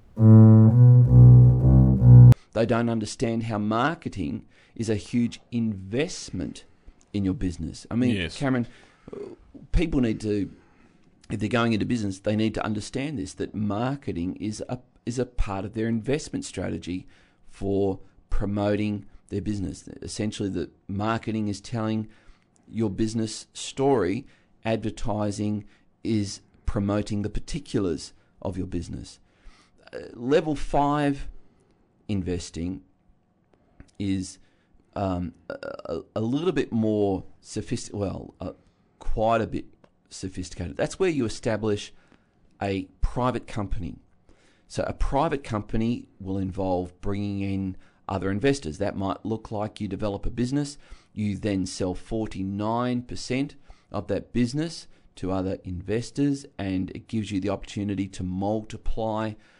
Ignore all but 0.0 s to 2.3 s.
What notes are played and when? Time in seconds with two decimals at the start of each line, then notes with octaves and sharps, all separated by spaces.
0.19 A2
0.72 B2
1.06 B1
1.61 C2
1.98 B1